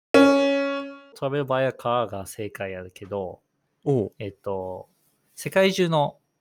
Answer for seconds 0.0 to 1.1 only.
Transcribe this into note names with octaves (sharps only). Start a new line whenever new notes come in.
C#4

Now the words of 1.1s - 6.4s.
トラベルバイアカーが正解やるけど、えっと、世界中の